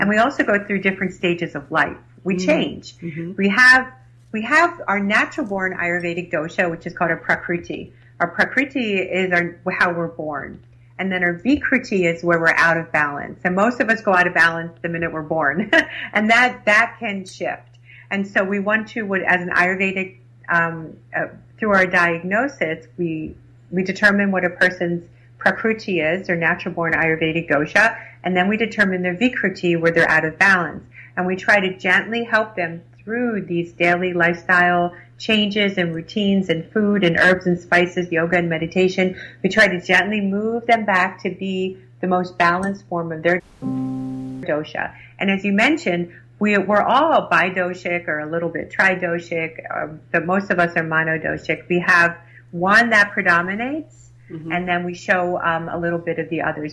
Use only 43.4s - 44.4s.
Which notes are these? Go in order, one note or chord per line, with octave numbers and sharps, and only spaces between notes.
C3 G3 C4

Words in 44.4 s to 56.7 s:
dosha. And as you mentioned, we, we're all bidoshic or a little bit tridoshic. Um, the most of us are monodoshic. We have one that predominates, and then we show um, a little bit of the others.